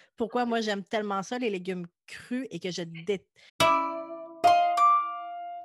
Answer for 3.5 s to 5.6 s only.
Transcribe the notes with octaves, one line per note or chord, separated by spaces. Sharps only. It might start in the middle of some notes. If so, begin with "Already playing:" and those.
E4 D5
D#5 F5 C6
D6